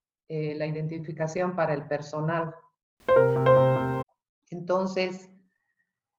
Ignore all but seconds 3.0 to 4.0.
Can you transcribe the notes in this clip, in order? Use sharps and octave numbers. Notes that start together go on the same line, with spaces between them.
C5
C3 A#4
C3
C5
C3
C3